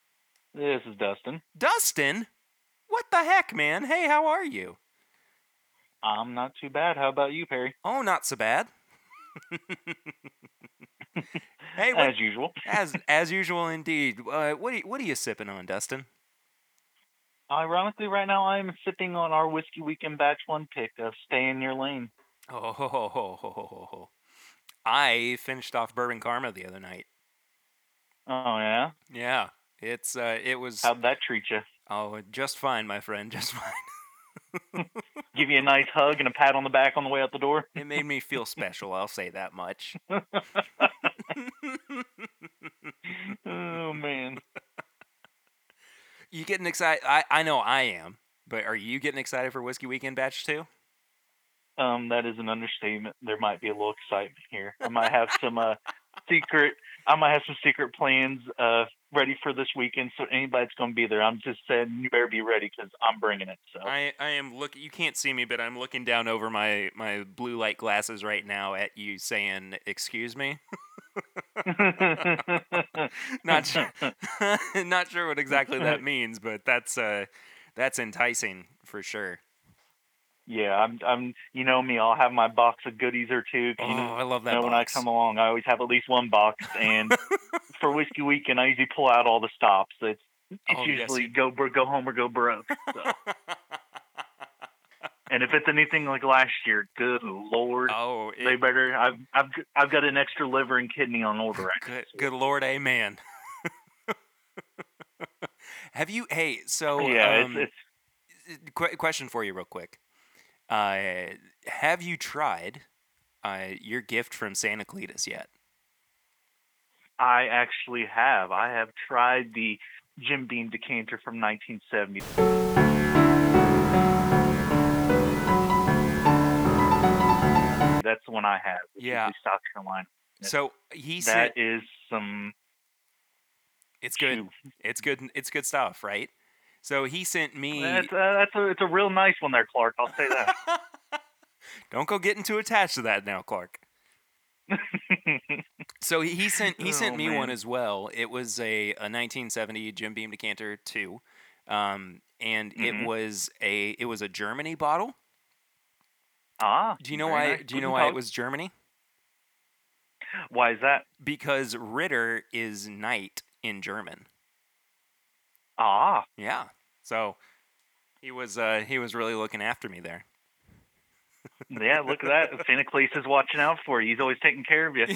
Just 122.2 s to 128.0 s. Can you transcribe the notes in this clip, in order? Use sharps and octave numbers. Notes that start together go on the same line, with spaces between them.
F#3 A4
D2 F#4
D3 E4
E1 F#4
F#3
D2
D3
E1 B4
F#3 B5
B5
D2
D3 A5
E1
B5
A5
F#3 F#5
B5
A5
D2
A5
D3 F#5